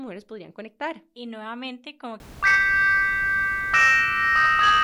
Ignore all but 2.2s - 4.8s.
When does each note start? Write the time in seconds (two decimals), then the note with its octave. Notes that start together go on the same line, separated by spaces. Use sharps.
2.43 D6 G6 B6 C#7
3.73 D6 E6 F#6 A#6 D7 E7
4.36 D#6 G6
4.59 D#6 G#6 F#7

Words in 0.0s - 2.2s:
mujeres podrían conectar. Y nuevamente, como